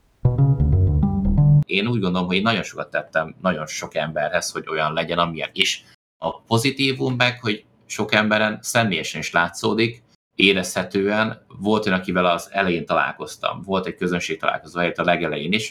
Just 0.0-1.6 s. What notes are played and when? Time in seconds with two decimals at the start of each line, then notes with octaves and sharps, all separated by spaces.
0.25 B2
0.38 C#3
0.60 D2
0.72 F#2
0.87 D2
1.03 G3
1.25 D1
1.38 D3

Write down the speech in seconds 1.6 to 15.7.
én úgy gondolom, hogy én nagyon sokat tettem nagyon sok emberhez, hogy olyan legyen, amilyen. És a pozitívum meg, hogy sok emberen személyesen is látszódik, érezhetően volt olyan, akivel az elején találkoztam, volt egy közönség találkozó helyett a legelején, és